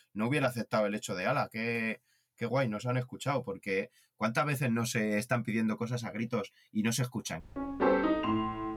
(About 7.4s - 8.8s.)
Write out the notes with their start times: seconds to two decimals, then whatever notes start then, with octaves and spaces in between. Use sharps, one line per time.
7.56 C#4
7.80 G3 B3 C#4 G4 A4 C5
8.03 D#4
8.23 A2 C6 F7